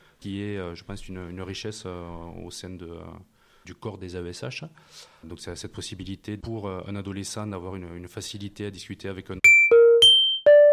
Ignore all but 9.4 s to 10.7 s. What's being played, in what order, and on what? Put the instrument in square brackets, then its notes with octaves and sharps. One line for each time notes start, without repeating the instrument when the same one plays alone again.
[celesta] D7
A#4
G7
D5